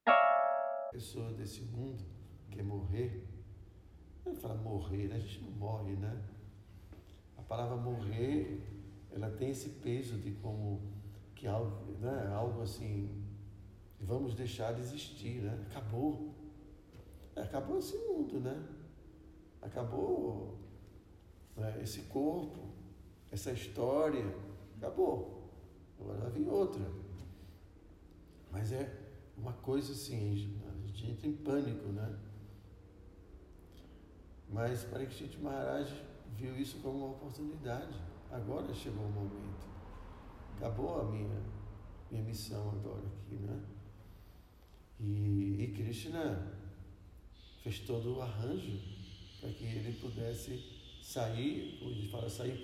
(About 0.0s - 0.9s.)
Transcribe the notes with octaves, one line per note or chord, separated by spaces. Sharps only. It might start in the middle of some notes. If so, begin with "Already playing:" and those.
C#5 D5 E5 F5 G#5 A#5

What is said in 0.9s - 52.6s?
pessoa desse mundo, que é morrer. Ele fala morrer, né? A gente não morre, né? A palavra morrer, ela tem esse peso de como que algo, né? Algo assim, vamos deixar de existir, né? Acabou. É, acabou esse mundo, né? Acabou né, esse corpo, essa história, acabou. Agora vir outra. Mas é uma coisa assim, a gente entra em pânico, né? Mas Parikshit Maharaj viu isso como uma oportunidade. Agora chegou o momento. Acabou a minha, minha missão agora aqui, né? E, e Krishna fez todo o arranjo para que ele pudesse sair, hoje fala sair